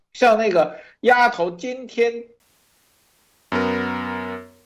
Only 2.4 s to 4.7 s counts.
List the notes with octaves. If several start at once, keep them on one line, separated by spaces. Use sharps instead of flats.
F#2 B3 A#4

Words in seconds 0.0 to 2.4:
像那个丫头今天